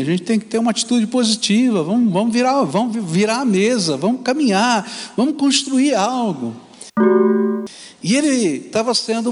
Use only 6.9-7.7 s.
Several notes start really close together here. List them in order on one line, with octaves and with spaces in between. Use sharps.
A3 F#4 G4